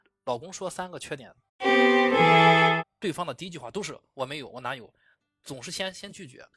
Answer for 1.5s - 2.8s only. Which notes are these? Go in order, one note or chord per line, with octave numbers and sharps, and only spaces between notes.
B3 C4 G4
E3 G#4 A4